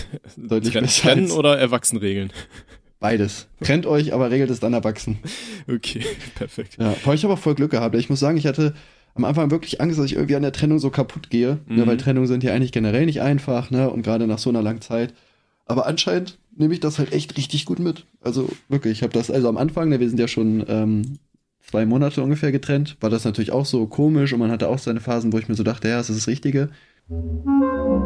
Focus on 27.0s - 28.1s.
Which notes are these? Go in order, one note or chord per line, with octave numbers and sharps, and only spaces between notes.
E2
D#2
C#4
C5
D2
C2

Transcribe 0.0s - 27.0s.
Deutlich Trenn, besser trennen oder erwachsen regeln? beides. Trennt euch, aber regelt es dann erwachsen. Okay, perfekt. Ja, vor ich habe auch voll Glück gehabt. Ich muss sagen, ich hatte am Anfang wirklich Angst, dass ich irgendwie an der Trennung so kaputt gehe, ne, Mhm. weil Trennungen sind ja eigentlich generell nicht einfach, ne, und gerade nach so einer langen Zeit. Aber anscheinend nehme ich das halt echt richtig gut mit. Also wirklich, ich habe das, also am Anfang, ne, wir sind ja schon ähm, zwei Monate ungefähr getrennt, war das natürlich auch so komisch und man hatte auch seine Phasen, wo ich mir so dachte, ja, das ist das Richtige.